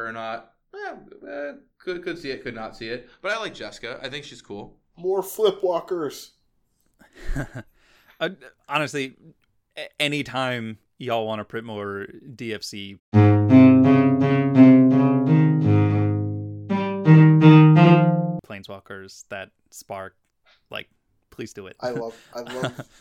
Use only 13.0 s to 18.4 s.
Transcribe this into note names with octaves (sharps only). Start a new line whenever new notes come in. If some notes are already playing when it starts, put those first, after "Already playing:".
G#2
C3
C#3
C#3
C3
C#3
D#3
G#2
G3
D#3
D#3
F3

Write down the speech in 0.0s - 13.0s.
or not, eh, eh, could could see it, could not see it. But I like Jeska. I think she's cool. More flipwalkers. uh, honestly, anytime y'all want to print more DFC